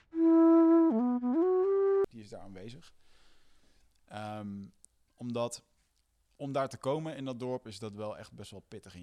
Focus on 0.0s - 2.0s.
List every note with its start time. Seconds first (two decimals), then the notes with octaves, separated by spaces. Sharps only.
0.13 E4
0.91 A3
1.00 B3
1.21 B3
1.34 E4
1.42 F#4
1.64 G4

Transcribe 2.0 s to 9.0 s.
Die is daar aanwezig. Ehm, omdat om daar te komen in dat dorp is dat wel echt best wel pittig in